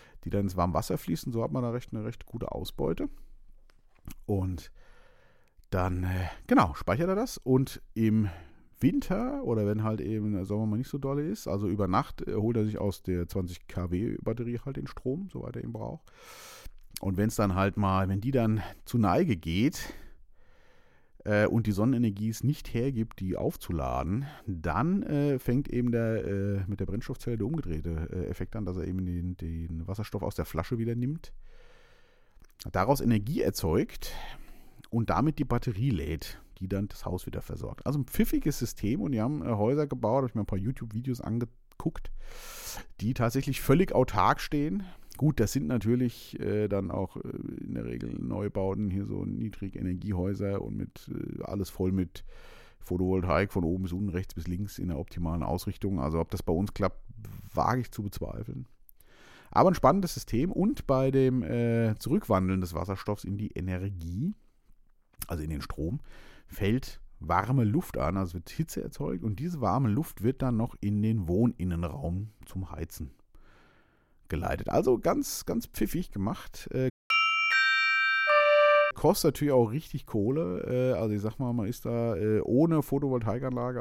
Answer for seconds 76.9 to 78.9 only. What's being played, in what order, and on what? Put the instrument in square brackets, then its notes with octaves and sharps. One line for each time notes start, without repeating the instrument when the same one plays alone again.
[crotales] E6 D7 F7
G6 A#6 D7
[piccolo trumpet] D5 [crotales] D6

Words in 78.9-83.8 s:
kostet natürlich auch richtig Kohle. Äh, also ich sag mal, man ist da äh, ohne Photovoltaikanlage,